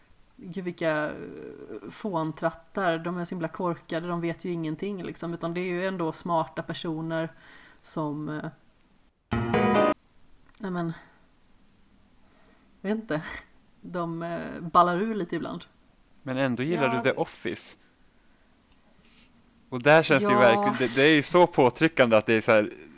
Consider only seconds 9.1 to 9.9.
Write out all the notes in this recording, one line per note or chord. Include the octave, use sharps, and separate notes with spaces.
A#2
G#3 A#3 F#4 B4
D4 D#4 F4 G4 G#4 D#5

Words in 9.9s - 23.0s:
Nej men... Jag vet inte. De eh, ballar ur lite ibland. Men ändå gillar Ja, du The alltså- Office. Och där känns det ju Ja. verkligen, det, det är ju så påtryckande att det är så här